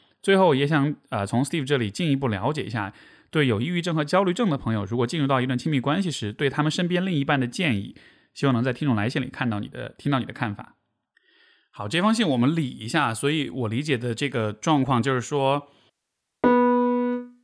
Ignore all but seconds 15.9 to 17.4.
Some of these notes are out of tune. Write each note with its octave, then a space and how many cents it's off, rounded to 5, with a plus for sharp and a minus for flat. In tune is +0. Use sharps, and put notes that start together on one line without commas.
B3 -15